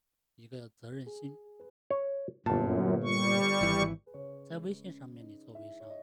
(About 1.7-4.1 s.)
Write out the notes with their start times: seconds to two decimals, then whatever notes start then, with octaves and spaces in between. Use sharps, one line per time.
1.90 C#5
2.46 G1 F#2 A#2 A5
3.04 G3 C#6
3.61 G#1 E3